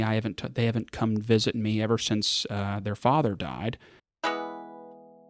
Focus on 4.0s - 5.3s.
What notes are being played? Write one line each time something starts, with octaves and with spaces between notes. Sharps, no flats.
E3 G#3 B3 B4